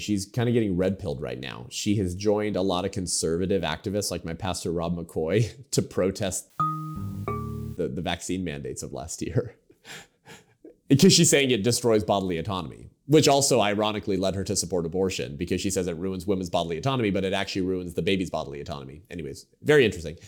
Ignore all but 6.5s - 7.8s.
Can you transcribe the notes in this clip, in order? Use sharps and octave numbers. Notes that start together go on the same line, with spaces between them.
D#3 D#6
G#1 G2
D2 A2 G#4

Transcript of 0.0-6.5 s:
She's kind of getting red pilled right now. She has joined a lot of conservative activists like my pastor Rob McCoy to protest